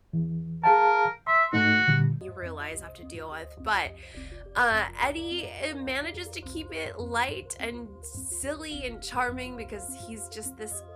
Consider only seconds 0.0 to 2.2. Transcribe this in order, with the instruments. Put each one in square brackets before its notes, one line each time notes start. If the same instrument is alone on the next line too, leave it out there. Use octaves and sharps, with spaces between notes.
[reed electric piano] E2
[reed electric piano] G#4 F5 A5 [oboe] A#4
[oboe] E5 [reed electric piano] C6
[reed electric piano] G#2 A3 D#4 [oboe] F#4
[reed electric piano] A#2 D3 G3